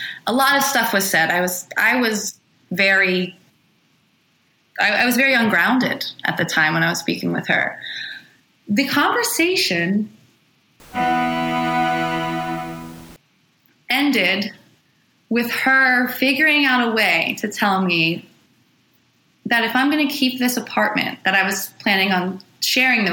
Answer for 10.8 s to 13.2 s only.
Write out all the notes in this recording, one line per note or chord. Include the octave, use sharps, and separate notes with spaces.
E3 B3 F#5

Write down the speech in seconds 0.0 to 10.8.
A lot of stuff was said. I was i was very I, I was very ungrounded at the time when i was speaking with her. The conversation